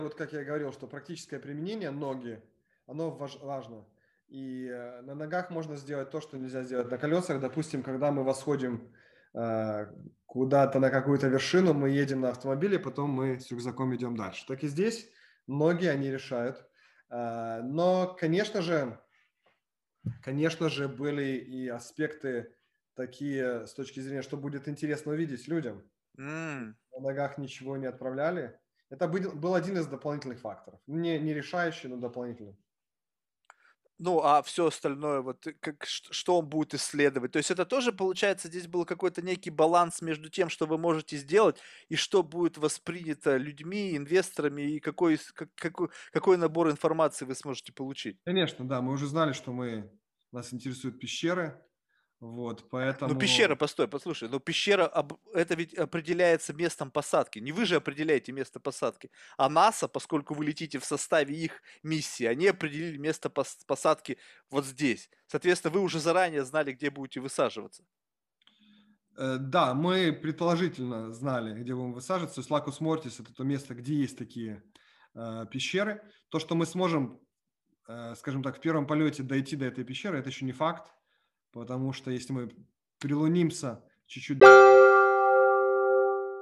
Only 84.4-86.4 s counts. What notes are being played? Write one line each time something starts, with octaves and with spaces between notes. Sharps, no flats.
G4 C5 G5 D6 F6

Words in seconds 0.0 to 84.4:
вот как я говорил, что практическое применение ноги, оно важ, важно. И э, на ногах можно сделать то, что нельзя сделать на колесах. Допустим, когда мы восходим э, куда-то на какую-то вершину, мы едем на автомобиле, потом мы с рюкзаком идем дальше. Так и здесь ноги они решают. Э, но, конечно же, конечно же, были и аспекты такие с точки зрения, что будет интересно увидеть людям. Mm. На ногах ничего не отправляли Это был один из дополнительных факторов. Не, не решающий, но дополнительный. Ну, а все остальное, вот как, что он будет исследовать. То есть это тоже, получается, здесь был какой-то некий баланс между тем, что вы можете сделать, и что будет воспринято людьми, инвесторами, и какой, какой, какой набор информации вы сможете получить. Конечно, да. Мы уже знали, что мы, нас интересуют пещеры, вот, ну, поэтому... Ну, пещера, постой, послушай, но ну, пещера, это ведь определяется местом посадки. Не вы же определяете место посадки, а НАСА, поскольку вы летите в составе их миссии, они определили место посадки вот здесь. Соответственно, вы уже заранее знали, где будете высаживаться. Э, да, мы предположительно знали, где будем высаживаться. То есть Лакус Мортис– это то место, где есть такие э, пещеры. То, что мы сможем, э, скажем так, в первом полете дойти до этой пещеры, это еще не факт потому что если мы прилунимся чуть-чуть